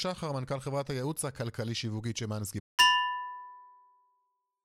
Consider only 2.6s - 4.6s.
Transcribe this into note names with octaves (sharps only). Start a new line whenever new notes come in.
B5 A6 F7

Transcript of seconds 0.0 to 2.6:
שחר, מנכ"ל חברת הייעוץ הכלכלי-שיווקית שמאנסקי